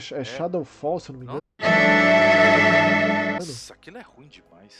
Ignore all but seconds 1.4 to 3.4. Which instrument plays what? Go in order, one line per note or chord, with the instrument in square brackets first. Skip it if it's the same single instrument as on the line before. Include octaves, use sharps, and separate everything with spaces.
[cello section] G#2 E3 F#3 D4 A4 E5